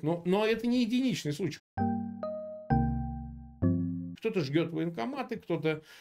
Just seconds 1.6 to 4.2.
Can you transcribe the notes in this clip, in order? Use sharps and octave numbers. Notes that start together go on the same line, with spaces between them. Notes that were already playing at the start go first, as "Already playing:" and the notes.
G2 G3 A#3 G5
D#5
C2 C3 D#3 A#3 G5
G2 F3 C4